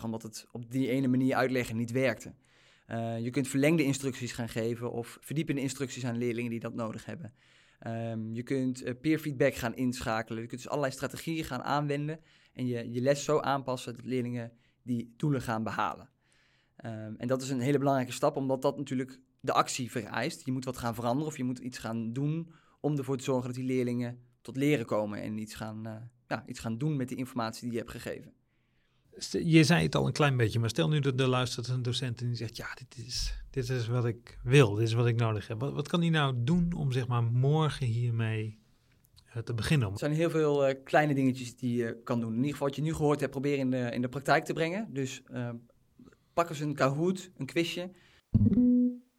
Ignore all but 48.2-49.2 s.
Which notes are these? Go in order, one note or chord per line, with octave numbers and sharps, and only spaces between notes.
A2
G#2
A#3
G3
B3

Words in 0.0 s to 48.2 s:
omdat het op die ene manier uitleggen niet werkte. Uh, je kunt verlengde instructies gaan geven of verdiepende instructies aan leerlingen die dat nodig hebben. Um, je kunt uh, peer feedback gaan inschakelen. Je kunt dus allerlei strategieën gaan aanwenden en je, je les zo aanpassen dat leerlingen die doelen gaan behalen. Um, en dat is een hele belangrijke stap, omdat dat natuurlijk de actie vereist. Je moet wat gaan veranderen of je moet iets gaan doen om ervoor te zorgen dat die leerlingen tot leren komen en iets gaan, ja, iets gaan doen met de informatie die je hebt gegeven. Je zei het al een klein beetje, maar stel nu dat er luistert een docent en die zegt: Ja, dit is, dit is wat ik wil, dit is wat ik nodig heb. Wat, wat kan die nou doen om zeg maar morgen hiermee uh, te beginnen? Er zijn heel veel uh, kleine dingetjes die je kan doen. In ieder geval wat je nu gehoord hebt, probeer in de, in de praktijk te brengen. Dus uh, pak eens een Kahoot, een quizje,